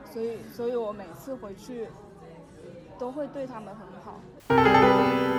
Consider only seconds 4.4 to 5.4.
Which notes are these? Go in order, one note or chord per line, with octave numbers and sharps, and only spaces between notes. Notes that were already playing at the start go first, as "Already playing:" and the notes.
C3 A#4
A4
G3 G#4
A4
G3 B4
B3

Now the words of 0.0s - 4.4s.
所以，所以我每次回去都会对他们很好，